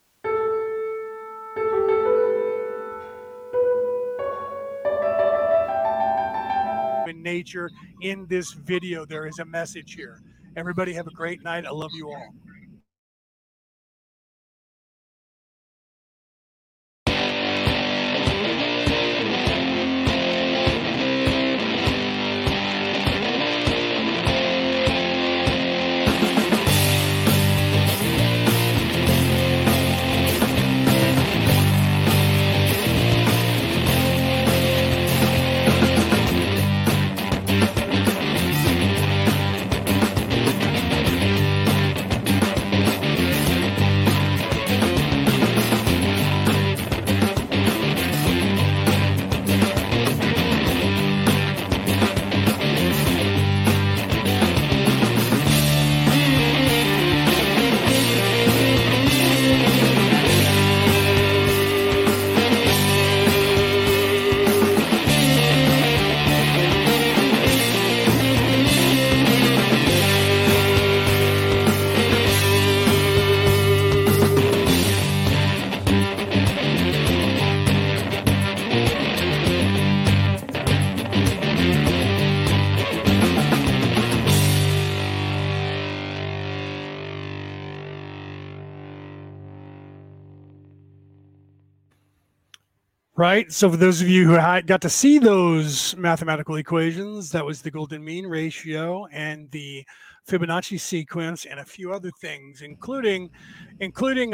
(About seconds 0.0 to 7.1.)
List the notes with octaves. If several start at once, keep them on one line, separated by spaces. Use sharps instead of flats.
A4
A4
G4
A4
B4
B4
C#5
D5
E5
D5
E5
E5
G5
A5
G5
G5
A5
G5
E5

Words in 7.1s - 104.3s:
in nature in this video. There is a message here. Everybody have a great night. I love you all. Right. So, for those of you who got to see those mathematical equations, that was the golden mean ratio and the Fibonacci sequence, and a few other things, including including